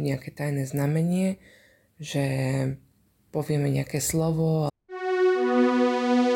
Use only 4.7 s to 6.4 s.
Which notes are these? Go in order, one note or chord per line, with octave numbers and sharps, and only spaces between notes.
F#4
B3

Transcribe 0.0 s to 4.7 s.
nejaké tajné znamenie, že povieme nejaké slovo